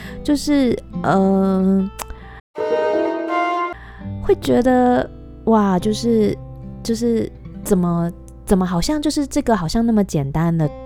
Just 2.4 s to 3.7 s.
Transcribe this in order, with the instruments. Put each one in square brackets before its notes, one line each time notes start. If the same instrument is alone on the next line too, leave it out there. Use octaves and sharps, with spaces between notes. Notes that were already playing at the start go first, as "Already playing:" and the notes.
[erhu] D#4 [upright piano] A4 B4
[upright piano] G#4 A#4
G#4 A#4
E4 F#4
[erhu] F4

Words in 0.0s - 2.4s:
就是，呃，